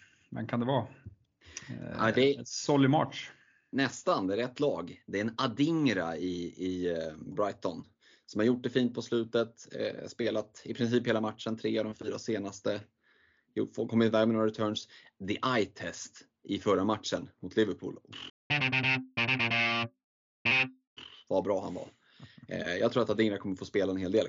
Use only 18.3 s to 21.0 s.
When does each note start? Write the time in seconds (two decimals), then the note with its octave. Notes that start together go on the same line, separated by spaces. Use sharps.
18.51 D3
18.61 C3
18.73 C3
18.84 C3
19.18 A#2
19.28 C3
19.40 A#2
19.51 A#2
20.46 A#2
20.51 C3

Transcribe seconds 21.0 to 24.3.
vad bra han var. Eh, jag tror att Adingra kommer få spela en hel del.